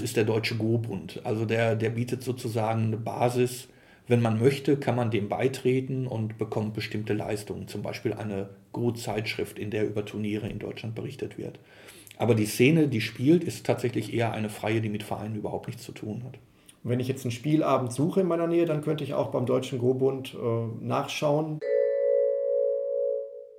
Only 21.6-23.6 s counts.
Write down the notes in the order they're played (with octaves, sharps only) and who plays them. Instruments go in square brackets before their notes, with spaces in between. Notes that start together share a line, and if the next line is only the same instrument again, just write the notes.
[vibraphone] A4 B4 C#5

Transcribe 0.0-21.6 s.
ist der Deutsche Go-Bund. Also der, der bietet sozusagen eine Basis. Wenn man möchte, kann man dem beitreten und bekommt bestimmte Leistungen, zum Beispiel eine Go-Zeitschrift, in der über Turniere in Deutschland berichtet wird. Aber die Szene, die spielt, ist tatsächlich eher eine freie, die mit Vereinen überhaupt nichts zu tun hat. Wenn ich jetzt einen Spielabend suche in meiner Nähe, dann könnte ich auch beim Deutschen Go-Bund äh, nachschauen.